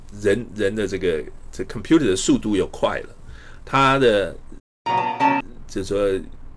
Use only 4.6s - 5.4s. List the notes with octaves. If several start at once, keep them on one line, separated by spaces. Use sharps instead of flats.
A#2 F#3 B3 A#5
A5
B2 F#3 A#3 C#4 A5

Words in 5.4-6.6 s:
就是说